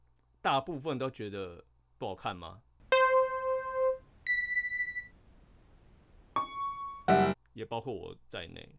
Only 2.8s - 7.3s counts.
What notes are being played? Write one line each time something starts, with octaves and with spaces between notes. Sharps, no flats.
C5
B6
C#6
F#1 G3 E5 F#5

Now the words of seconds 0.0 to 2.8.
大部分都觉得不好看吗？